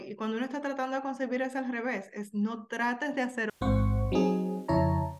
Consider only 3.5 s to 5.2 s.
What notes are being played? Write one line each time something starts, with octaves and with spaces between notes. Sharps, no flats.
A1 G#2 C4 C5 F#5 C#6
F#3 C4 D#4 G#4
F2 C#3 E4 C#5 A5 A#5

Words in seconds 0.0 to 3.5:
Y cuando uno está tratando de concebir es al revés, es no trates de hacer